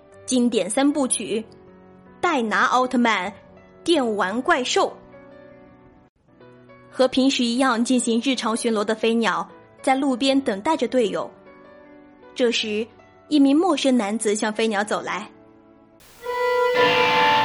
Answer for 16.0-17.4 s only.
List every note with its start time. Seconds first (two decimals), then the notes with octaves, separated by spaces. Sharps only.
16.21 A#4 B4
16.75 D4 F4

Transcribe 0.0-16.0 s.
经典三部曲《戴拿奥特曼电玩怪兽》。和平时一样进行日常巡逻的飞鸟，在路边等待着队友。这时，一名陌生男子向飞鸟走来